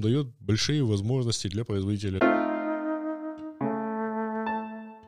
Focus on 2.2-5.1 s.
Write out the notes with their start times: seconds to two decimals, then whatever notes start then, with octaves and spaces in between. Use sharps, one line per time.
2.21 A3 C4 D#4 F4
3.61 C#3 A3
4.46 A5